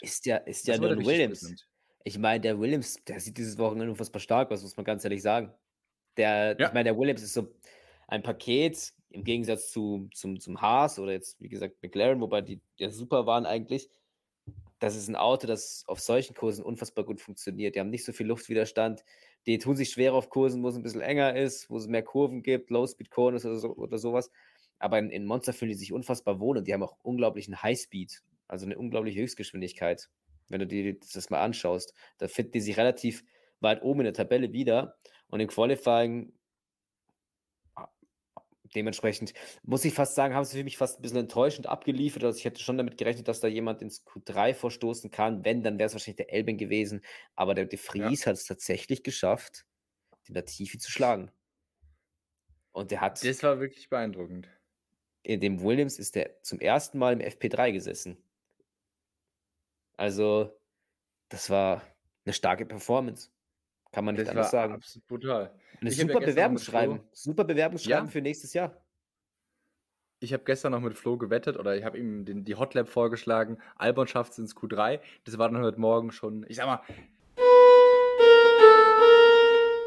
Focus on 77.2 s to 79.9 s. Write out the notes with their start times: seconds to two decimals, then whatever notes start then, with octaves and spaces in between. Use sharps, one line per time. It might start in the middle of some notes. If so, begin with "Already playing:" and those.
77.39 B4
78.19 A#4
78.59 A4
78.99 A#4